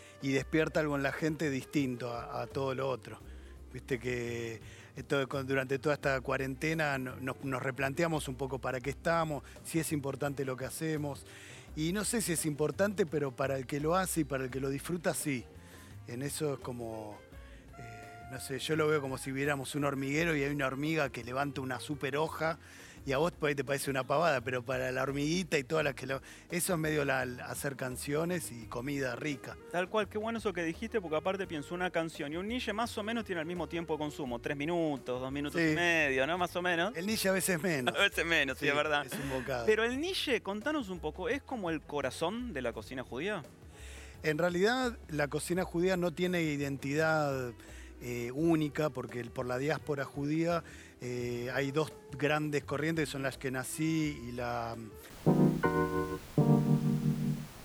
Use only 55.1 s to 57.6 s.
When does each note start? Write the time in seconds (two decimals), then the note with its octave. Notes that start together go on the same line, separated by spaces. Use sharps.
55.26 D#3 F#3 G#3 B3 D#4 F4
55.63 E2 D4 F#4 A#4 C6 F#6
56.38 D3 D#3 G3 A#3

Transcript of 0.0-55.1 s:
y despierta algo en la gente distinto a, a todo lo otro. Viste que esto, con- durante toda esta cuarentena no- nos, nos replanteamos un poco para qué estamos, si es importante lo que hacemos. Y no sé si es importante, pero para el que lo hace y para el que lo disfruta, sí. En eso es como, eh, no sé, yo lo veo como si viéramos un hormiguero y hay una hormiga que levanta una super hoja y a vos por ahí te parece una pavada, pero para la hormiguita y todas las que lo... Eso es medio la, hacer canciones y comida rica. Tal cual, qué bueno eso que dijiste, porque aparte pienso una canción y un niche más o menos tiene el mismo tiempo de consumo, tres minutos, dos minutos Sí. y medio, ¿no? Más o menos. El niche a veces menos. A veces menos, sí, Sí, es verdad. es un bocado. Pero el niche, contanos un poco, ¿es como el corazón de la cocina judía? En realidad, la cocina judía no tiene identidad eh, única, porque por la diáspora judía eh, hay dos grandes corrientes, que son las que nací y la,